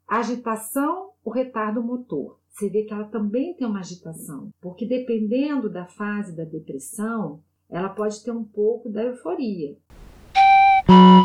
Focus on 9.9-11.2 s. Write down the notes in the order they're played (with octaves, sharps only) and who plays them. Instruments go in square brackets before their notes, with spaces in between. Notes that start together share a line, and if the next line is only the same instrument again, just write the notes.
[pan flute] G5
[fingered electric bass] F#3 [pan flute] B5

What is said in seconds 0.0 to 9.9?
Agitação ou retardo motor. Você vê que ela também tem uma agitação, porque dependendo da fase da depressão, ela pode ter um pouco da euforia.